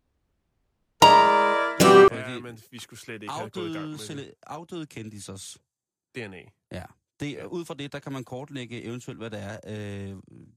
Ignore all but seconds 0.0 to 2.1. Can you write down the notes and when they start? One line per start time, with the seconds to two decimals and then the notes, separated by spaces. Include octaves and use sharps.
1.02 G#3 E4 A#4 D5 A#5
1.80 B2 E3 G3 C4 F#4 G4